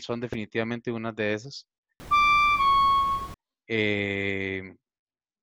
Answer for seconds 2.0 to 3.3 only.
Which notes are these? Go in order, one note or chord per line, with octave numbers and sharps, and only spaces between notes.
D6
C#6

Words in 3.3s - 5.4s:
Eh,